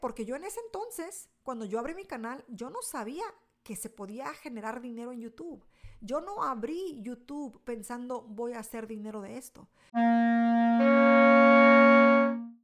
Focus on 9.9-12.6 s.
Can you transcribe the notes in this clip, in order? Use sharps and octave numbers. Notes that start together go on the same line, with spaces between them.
A#3
C#4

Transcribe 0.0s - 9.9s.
Porque yo en ese entonces, cuando yo abrí mi canal, yo no sabía que se podía generar dinero en YouTube. Yo no abrí YouTube pensando voy a hacer dinero de esto.